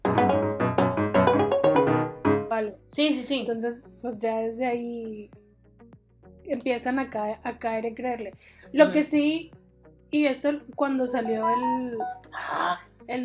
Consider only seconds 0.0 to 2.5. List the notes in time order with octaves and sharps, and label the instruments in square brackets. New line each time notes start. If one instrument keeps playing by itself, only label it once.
[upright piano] F#2 B2 [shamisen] G#3
[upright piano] G#2
[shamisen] B3
[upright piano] F#2
[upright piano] G#2 [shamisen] C#4
[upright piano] G#2
F#2 B2
[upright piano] F#2 B2 [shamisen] C#4
[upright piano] G#2
[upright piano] F#2 B2 [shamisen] C#5
[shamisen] B4
[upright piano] G#2 C#3
[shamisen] G#4
C#5
[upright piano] D#3 [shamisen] C#5
[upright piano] C#3 [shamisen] B4
[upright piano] B2 D#3
G#2 C#3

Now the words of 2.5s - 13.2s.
algo. sí, sí, sí. Entonces, pues ya desde ahí empiezan a caer, a caer en creerle. Lo que sí, y esto cuando salió el, el